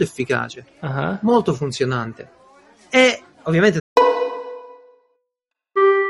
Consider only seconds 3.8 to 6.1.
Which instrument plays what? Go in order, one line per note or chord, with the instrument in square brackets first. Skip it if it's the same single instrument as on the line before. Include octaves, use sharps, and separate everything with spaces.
[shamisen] B4
[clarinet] G4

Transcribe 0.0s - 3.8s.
efficace, Ah, molto funzionante. E ovviamente